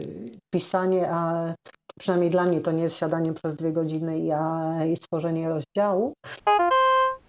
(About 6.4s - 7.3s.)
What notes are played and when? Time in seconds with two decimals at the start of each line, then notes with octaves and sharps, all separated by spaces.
6.47 G#4
6.59 F4
6.71 C5